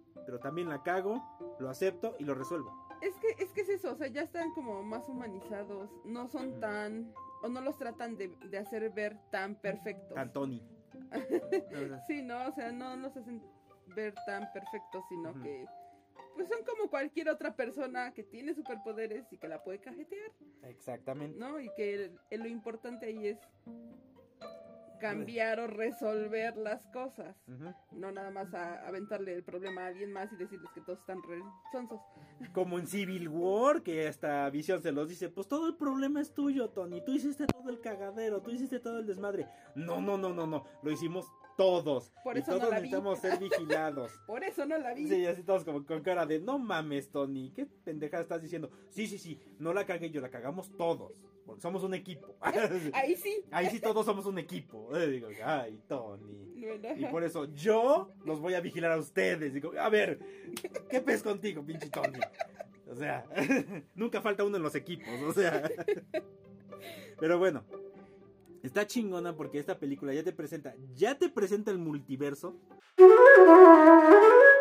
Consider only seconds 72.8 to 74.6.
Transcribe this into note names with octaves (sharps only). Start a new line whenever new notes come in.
F#4
A4
B4
C#5
F#4
E4
F#4
E4
D#4
E4
D#4
G#4
A4
B4
C#5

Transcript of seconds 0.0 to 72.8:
pero también la cago, lo acepto y lo resuelvo. Es que, es que es eso, o sea, ya están como más humanizados. No son tan. O no los tratan de, de hacer ver tan perfectos. Tan Tony. Sí, no, o sea, no los hacen ver tan perfectos, sino que. Pues son como cualquier otra persona que tiene superpoderes y que la puede cajetear, Exactamente. ¿no? Y que el- el- lo importante ahí es cambiar o resolver las cosas. No nada más a aventarle el problema a alguien más y decirles que todos están re sonsos. Como en Civil War, que hasta Visión se los dice, pues todo el problema es tuyo, Tony, tú hiciste todo el cagadero, tú hiciste todo el desmadre. No, no, no, no, no, lo hicimos todos. Por y eso no todos vi. necesitamos ser vigilados. Por eso no la vi. Sí, así todos como con cara de, no mames, Tony, ¿qué pendejada estás diciendo? Sí, sí, sí, no la cagué yo, la cagamos todos, porque somos un equipo. Ahí sí. Ahí sí todos somos un equipo. Eh, digo, ay, Tony. Y por eso yo los voy a vigilar a ustedes. Digo, a ver, ¿qué pez contigo, pinche Tony? O sea, nunca falta uno en los equipos, o sea. Pero bueno, está chingona porque esta película ya te presenta, ya te presenta el multiverso